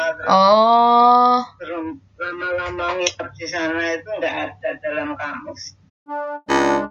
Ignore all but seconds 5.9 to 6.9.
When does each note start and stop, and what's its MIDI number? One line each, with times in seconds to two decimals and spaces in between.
6.08 6.35 62
6.49 6.77 37
6.49 6.84 56
6.49 6.84 62